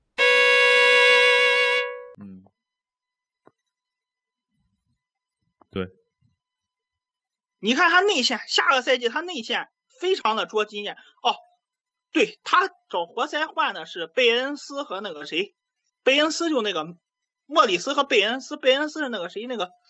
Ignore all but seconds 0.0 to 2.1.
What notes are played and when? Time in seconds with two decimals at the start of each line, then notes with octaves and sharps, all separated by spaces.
0.18 B4 C#5